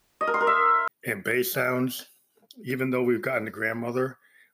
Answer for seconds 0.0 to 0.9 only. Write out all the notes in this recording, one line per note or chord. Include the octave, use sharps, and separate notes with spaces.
D#5
A#4
C6
A#4
E5